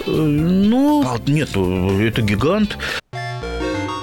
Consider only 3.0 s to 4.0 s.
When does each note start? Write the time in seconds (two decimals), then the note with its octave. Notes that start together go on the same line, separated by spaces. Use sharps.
3.13 B2 F5 A6
3.30 B2
3.42 A#1 A#4
3.60 D#4 F#4 C5
3.74 G2 D4 C7
3.88 A#5 C#6 D#6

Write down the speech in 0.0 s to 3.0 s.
Э, ну, Пол... нет, это гигант,